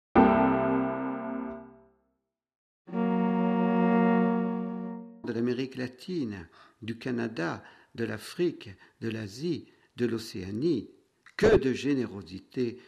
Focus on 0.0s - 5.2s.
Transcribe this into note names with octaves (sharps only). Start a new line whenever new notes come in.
C2 C3 G3 A#3 A4 G5
F#3 A#3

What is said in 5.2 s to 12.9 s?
de l'Amérique latine, du Canada, de l'Afrique, de l'Asie, de l'Océanie. Que de générosité